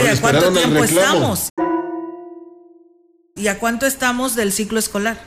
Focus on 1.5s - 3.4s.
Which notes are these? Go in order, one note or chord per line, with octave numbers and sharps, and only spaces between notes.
E4 F4 C5 E5 F5 B5